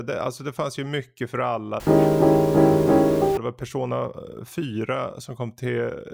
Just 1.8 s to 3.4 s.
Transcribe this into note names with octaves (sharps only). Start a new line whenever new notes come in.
D#3 G#3 C#4 E4 G4
D#3 G#3 C#4 E4 G4
D#3 G#3 C#4 E4 G4
D#3 G#3 C#4 E4 G4
G4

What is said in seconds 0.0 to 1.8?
Det, alltså det fanns ju mycket för alla.